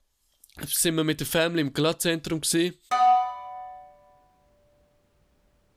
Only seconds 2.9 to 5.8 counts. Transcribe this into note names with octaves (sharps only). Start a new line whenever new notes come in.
D5 F#5 B5 D#6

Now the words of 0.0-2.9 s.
Sind wir mit der Family im Glattzentrum gewesen